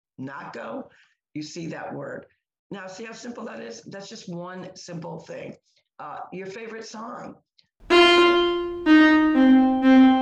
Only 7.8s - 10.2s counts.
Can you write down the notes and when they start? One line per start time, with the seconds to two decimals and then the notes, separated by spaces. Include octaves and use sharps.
7.90 F4
8.87 D#4
9.35 C4
9.83 C4